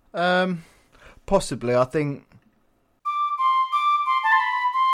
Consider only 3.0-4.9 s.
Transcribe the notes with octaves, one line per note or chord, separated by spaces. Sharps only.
D6
C6
D6
C6
A5
C6
B5
C6